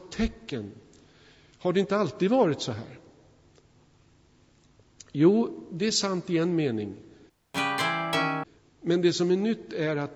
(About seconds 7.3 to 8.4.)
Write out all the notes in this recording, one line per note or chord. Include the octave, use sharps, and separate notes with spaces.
C#3 G3 G4 B4
E3 E4 C5 D5
D#3 C#4 E5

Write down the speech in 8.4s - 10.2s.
Men det som är nytt är att